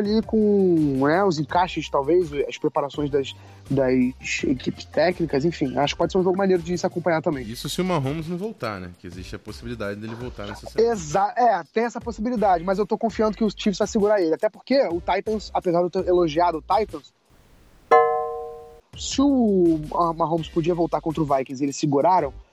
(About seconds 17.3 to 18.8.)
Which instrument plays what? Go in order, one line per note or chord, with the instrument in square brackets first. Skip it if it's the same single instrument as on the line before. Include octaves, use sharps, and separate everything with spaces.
[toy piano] A#4 D#5 F#5 C6